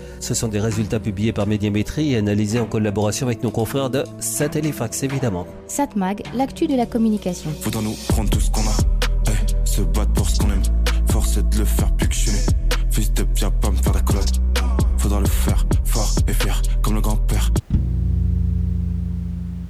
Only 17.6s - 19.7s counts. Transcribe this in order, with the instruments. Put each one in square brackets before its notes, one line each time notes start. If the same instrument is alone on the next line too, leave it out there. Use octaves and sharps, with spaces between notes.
[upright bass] B1 F2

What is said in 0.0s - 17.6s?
Ce sont des résultats publiés par Médiamétrie et analysés en collaboration avec nos confrères de Satellifax évidemment. Satmag, l'actu de la communication. Faudra nous prendre tout ce qu'on a, eh, se battre pour ce qu'on aime. Force est de le faire plus que je suis né. Fils de viens pas me faire la colonne. Faudra le faire fort et fier, comme le grand-père.